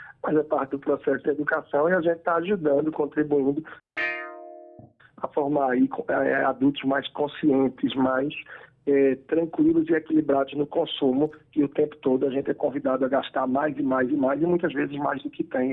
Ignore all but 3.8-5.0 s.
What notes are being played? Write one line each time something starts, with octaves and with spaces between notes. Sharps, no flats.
D#4 F4 A#4 D#5